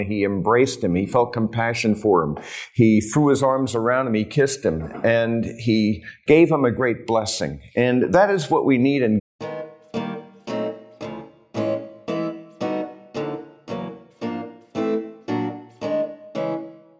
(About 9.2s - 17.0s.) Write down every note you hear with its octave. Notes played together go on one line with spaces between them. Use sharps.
D#3 G#3 B3
D#3 G3 A#3
A#2 F#3 A3 C4 D#4
D2 C#3 F3
A2 E3 G#3 C#4 F4
E3 G#3 B3 E4
D3 G3 B3 D#4 F#4
D#2 D3 F3 A#3
E2 C#3 F#3 A#3
G#2 F3 A#3 D4 F4
E3 A3 C4 E4
A#2 F#3 A#3 D4 F#4
D#3 G#3 B3 D4
C#3 E3 G#3 C#4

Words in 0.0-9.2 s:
he embraced him, he felt compassion for him. He threw his arms around him, he kissed him, and he gave him a great blessing. And that is what we need. And